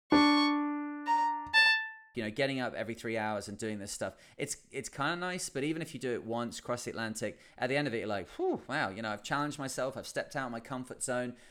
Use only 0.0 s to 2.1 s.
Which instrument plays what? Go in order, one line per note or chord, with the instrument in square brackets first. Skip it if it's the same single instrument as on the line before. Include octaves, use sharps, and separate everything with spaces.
[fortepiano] D4 [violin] C#6
[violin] A#5
A5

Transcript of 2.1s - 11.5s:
You know, getting up every three hours and doing this stuff. It's it's kind of nice, but even if you do it once, cross the Atlantic, at the end of it, you're like, whew, wow. You know, I've challenged myself. I've stepped out of my comfort zone.